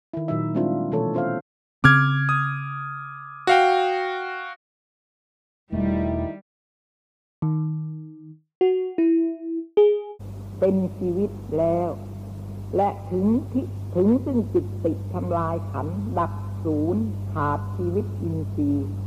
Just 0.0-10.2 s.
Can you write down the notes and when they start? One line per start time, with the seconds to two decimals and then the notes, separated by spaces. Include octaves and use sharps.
0.14 D#3 E4
0.28 A#2 D#3 F#3 D#4 E5
0.54 G3 G#3 C4 D4 E4 F4
0.92 B2 E3 A3 A4 C#5
1.14 C#4 F4 C5 E5 F5
1.84 C#3 C4 D6 F6 G#6
2.29 D#6
3.47 F#4 F5 G5
5.72 E1 D2 D#3 G3 A3 E4
7.42 D#3
8.61 F#4
8.98 E4
9.77 G#4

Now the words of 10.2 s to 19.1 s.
เป็นชีวิตแล้วและถึงที่ถึงซึ่งจิตติดทำลายขันดับศูนย์ขาดชีวิตอินทรีย์